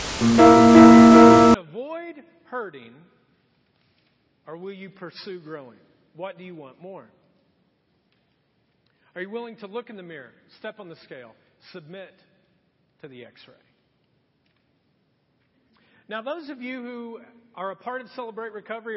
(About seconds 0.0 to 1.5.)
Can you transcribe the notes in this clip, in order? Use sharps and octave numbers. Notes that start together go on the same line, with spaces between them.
A#2
A#3 E4
A#2
A#3 E4
A#2
A#3 E4
A#2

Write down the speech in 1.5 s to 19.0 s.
to avoid hurting or will you pursue growing? What do you want more? Are you willing to look in the mirror, step on the scale, submit to the x ray? Now, those of you who are a part of Celebrate Recovery